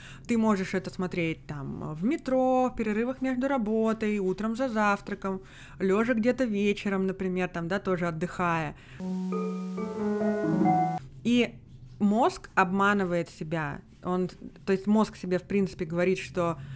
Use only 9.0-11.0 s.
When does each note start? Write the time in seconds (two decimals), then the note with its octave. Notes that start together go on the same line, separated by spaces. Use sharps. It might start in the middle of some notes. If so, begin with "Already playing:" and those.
Already playing: F#3
9.32 A4
9.77 A3 G#4
9.95 A3
9.99 G#3
10.20 G#3 E5
10.44 E3
10.52 F#3
10.61 E3 F#5